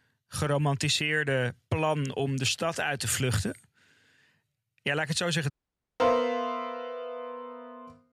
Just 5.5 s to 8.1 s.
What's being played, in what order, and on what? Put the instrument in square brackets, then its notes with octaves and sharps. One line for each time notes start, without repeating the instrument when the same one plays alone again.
[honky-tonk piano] B3 A#4 C5 E5 F5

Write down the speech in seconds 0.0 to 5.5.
geromantiseerde plan om de stad uit te vluchten. Ja, laat ik het zo zeggen.